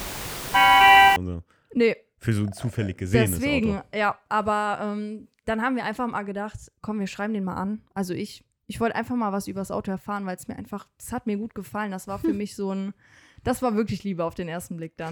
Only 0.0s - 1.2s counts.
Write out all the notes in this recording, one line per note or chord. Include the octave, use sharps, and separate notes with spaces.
C#4 G5 B5
G4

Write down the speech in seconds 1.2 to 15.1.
Also Nee, für so ein zufällig gesehenes deswegen, Auto. ja. Aber ähm, dann haben wir einfach mal gedacht, komm, wir schreiben den mal an. Also ich, ich wollte einfach mal was über das Auto erfahren, weil es mir einfach, das hat mir gut gefallen. Das war für mich so ein, das war wirklich Liebe auf den ersten Blick dann.